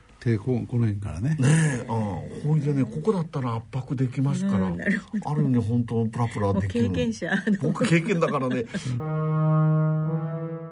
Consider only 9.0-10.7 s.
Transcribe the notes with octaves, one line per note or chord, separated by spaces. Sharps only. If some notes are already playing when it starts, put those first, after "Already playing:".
Already playing: D#3
E3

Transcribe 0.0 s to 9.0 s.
抵抗この辺からね。ねえ、うん、ほいでねここだったら圧迫できますから、うん、あるね本当プラプラできる。経験者。僕経験だからね、